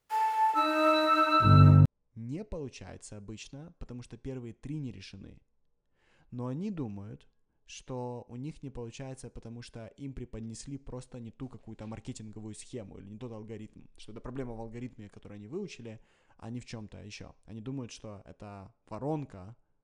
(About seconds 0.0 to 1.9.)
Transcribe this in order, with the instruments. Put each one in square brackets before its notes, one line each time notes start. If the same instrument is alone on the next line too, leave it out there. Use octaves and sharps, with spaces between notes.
[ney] A5
[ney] D#4 [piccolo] E6
[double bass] G1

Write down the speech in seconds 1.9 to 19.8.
не получается обычно, потому что первые три не решены. Но они думают, что у них не получается, потому что им преподнесли просто не ту какую-то маркетинговую схему или не тот алгоритм, что это проблема в алгоритме, который они выучили, а не в чем-то еще. Они думают, что это воронка